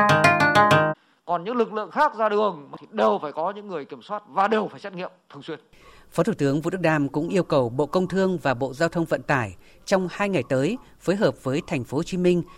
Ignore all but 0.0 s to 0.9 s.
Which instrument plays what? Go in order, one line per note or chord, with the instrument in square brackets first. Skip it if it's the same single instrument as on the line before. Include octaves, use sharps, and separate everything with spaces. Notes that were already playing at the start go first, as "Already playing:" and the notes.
Already playing: [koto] G#3
D#3
F4
D4
G#3
D#3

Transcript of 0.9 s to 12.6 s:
Còn những lực lượng khác ra đường thì đều phải có những người kiểm soát và đều phải xét nghiệm thường xuyên. Phó Thủ tướng Vũ Đức Đam cũng yêu cầu Bộ Công Thương và Bộ Giao thông Vận tải trong hai ngày tới phối hợp với thành phố Hồ Chí Minh